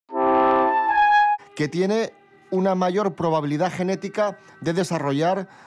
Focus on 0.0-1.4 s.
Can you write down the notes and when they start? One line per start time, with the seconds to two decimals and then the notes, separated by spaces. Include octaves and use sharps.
0.10 C4 E4 G4 A5
0.89 G#5